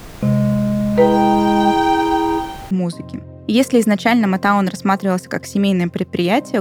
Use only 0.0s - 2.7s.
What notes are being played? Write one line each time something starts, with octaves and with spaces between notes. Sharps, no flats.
C3 G#3
E4 G#4 B4 G5 A#5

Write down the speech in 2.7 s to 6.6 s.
музыке. Если изначально Мотаун рассматривался как семейное предприятие